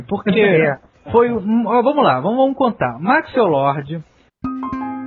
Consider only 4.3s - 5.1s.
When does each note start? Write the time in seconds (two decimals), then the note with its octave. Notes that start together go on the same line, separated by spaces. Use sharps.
4.44 C4 D#6
4.63 C6
4.73 C4
4.81 G#5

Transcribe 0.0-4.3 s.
Porque É. foi. um- ó, vamos lá, vamos, vamos contar. Maxwell Lord,